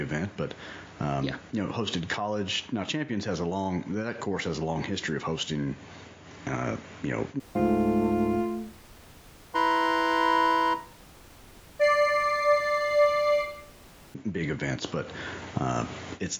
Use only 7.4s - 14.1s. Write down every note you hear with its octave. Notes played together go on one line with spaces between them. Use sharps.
C#2 G#2 A3 F4
E4 B4 A#5 C6
D5 C7